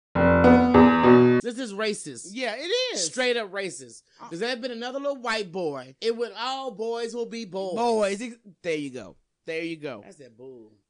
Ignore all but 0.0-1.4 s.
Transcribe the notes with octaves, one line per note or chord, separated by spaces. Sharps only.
F1
B3
E2
B2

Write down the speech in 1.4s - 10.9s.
This is racist. yeah, it is. Straight up racist. Because there had been another little white boy. It would all boys will be boys. boys. There you go. There you go. That's that bull.